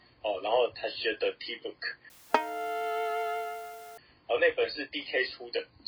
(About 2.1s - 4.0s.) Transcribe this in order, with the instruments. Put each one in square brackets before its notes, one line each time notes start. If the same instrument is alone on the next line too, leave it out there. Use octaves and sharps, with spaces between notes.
[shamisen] D#4 [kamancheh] A4 F5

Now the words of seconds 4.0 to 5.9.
哦，那本是 DK 出的，